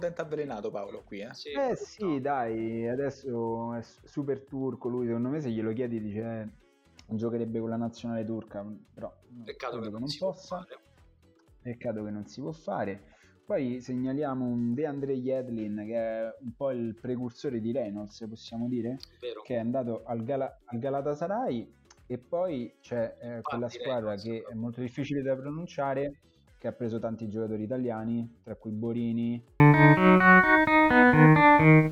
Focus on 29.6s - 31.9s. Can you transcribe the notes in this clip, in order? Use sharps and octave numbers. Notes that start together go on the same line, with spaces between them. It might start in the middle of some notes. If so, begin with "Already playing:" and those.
Already playing: D3
D#4
F#3
F#4
D#4
D#4
B3
D#3
D4
D#3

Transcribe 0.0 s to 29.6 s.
dente avvelenato Paolo qui, eh? Sì, eh sì, no. dai, adesso è super turco lui, secondo me se glielo chiedi dice giocherebbe con la nazionale turca, però peccato che non, possa. Peccato che non si può fare. Poi segnaliamo un De Andre Yedlin che è un po' il precursore di Reynolds, possiamo dire, Vero. che è andato al, Gala- al Galatasaray e poi c'è eh, quella squadra Reynolds, che è molto difficile da pronunciare, che ha preso tanti giocatori italiani, tra cui Borini,